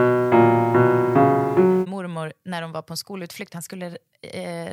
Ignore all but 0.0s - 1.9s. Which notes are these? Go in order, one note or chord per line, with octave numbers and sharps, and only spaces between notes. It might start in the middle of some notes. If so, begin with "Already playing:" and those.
Already playing: B2
A#2
B2
C#3
F#3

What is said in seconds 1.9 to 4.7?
mormor när de var på en skolutflykt. Han skulle eh,